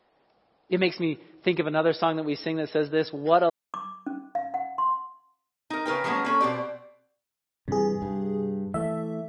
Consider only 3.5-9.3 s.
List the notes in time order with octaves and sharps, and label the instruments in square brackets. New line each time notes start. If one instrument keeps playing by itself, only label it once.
[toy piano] D6
C#4
F5
F#5
C6
[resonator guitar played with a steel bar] D#4 A#4
C#3 A#4 B4 G5
F3 F#3 G#3 A#3 B3 C#4
A#3 C#4 A4
B2 C4 G4 D5
[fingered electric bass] G2 E3 [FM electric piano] C3 G#4
[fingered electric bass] G2
[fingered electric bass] E3 A3 [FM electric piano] E5